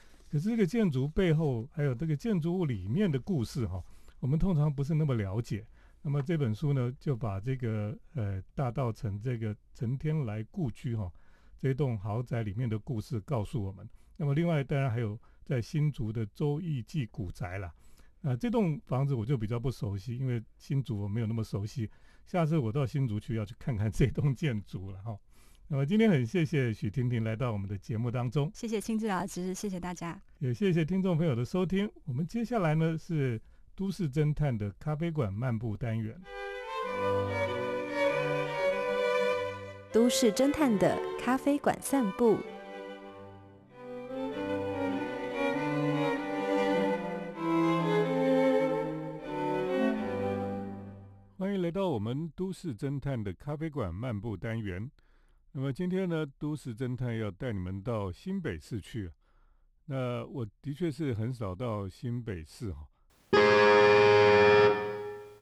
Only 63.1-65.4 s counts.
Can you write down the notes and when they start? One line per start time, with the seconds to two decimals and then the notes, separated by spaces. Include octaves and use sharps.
63.34 G#4 C5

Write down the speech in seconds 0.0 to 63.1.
可是这个建筑背后还有这个建筑物里面的故事哈，我们通常不是那么了解。那么这本书呢，就把这个呃大道城这个陈天来故居哈这栋豪宅里面的故事告诉我们。那么另外当然还有在新竹的周易记古宅啦。啊，这栋房子我就比较不熟悉，因为新竹我没有那么熟悉。下次我到新竹去要去看看这栋建筑了哈。那么今天很谢谢许婷婷来到我们的节目当中，谢谢青志老师，谢谢大家。也谢谢听众朋友的收听。我们接下来呢是都市侦探的咖啡馆漫步单元。都市侦探的咖啡馆散步。欢迎来到我们都市侦探的咖啡馆漫步单元。那么今天呢，都市侦探要带你们到新北市去。那我的确是很少到新北市哈，